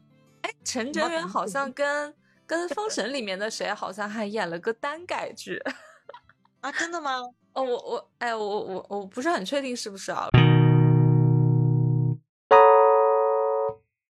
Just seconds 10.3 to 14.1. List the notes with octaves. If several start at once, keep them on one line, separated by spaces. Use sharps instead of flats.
B2 D#3
A4 C#5 F#5 A#5 B5 D#6